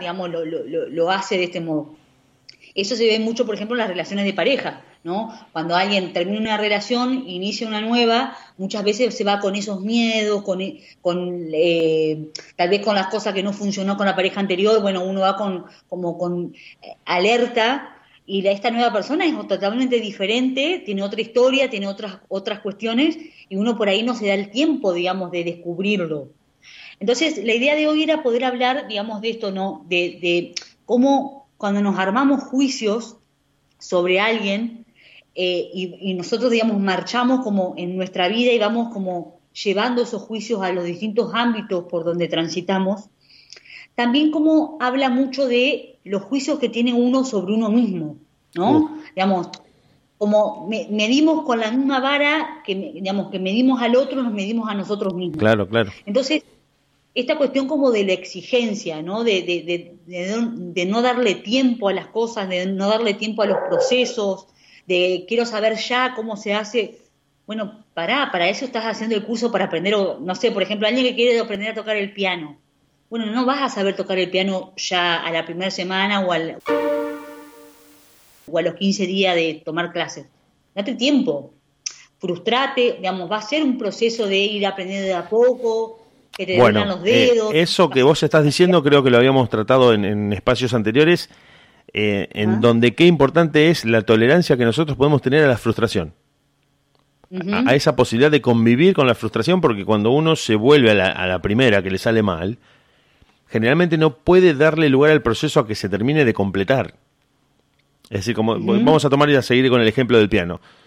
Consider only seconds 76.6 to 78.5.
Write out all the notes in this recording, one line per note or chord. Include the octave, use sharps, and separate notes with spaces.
D4 A#4 D5 C#6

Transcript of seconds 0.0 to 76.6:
digamos, lo, lo, lo hace de este modo. Eso se ve mucho, por ejemplo, en las relaciones de pareja, ¿no? Cuando alguien termina una relación, inicia una nueva, muchas veces se va con esos miedos, con, eh, tal vez con las cosas que no funcionó con la pareja anterior, bueno, uno va con como con eh, alerta y esta nueva persona es totalmente diferente, tiene otra historia, tiene otras, otras cuestiones, y uno por ahí no se da el tiempo, digamos, de descubrirlo. Entonces, la idea de hoy era poder hablar, digamos, de esto, ¿no? De cómo cuando nos armamos juicios sobre alguien eh, y, y, nosotros, digamos, marchamos como en nuestra vida y vamos como llevando esos juicios a los distintos ámbitos por donde transitamos, también como habla mucho de los juicios que tiene uno sobre uno mismo, ¿no? Digamos, como medimos con la misma vara que, digamos, que medimos al otro, nos medimos a nosotros mismos. Claro, claro. Entonces, esta cuestión como de la exigencia, ¿no? De, de, de, de, no darle tiempo a las cosas, de no darle tiempo a los procesos, de quiero saber ya cómo se hace. Bueno, para, para eso estás haciendo el curso para aprender, o, no sé, por ejemplo, alguien que quiere aprender a tocar el piano bueno, no vas a saber tocar el piano ya a la primera semana o, al,